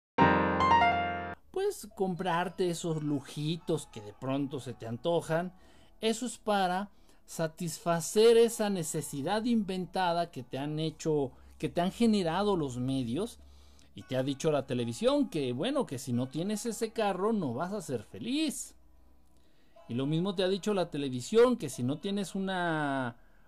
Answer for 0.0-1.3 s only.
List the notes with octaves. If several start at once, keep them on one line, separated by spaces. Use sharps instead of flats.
F2 D#3 G3 C4 A#5
C6
A#5
F5
F5